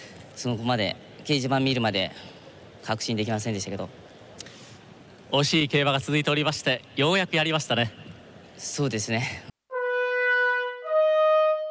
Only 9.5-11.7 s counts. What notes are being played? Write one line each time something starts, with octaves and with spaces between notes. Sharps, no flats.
B4
D#5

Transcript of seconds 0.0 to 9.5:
そのこまで掲示板見るまで確信できませんでしたけど。惜しい競馬が続いておりましてようやくやりましたね。そうですね。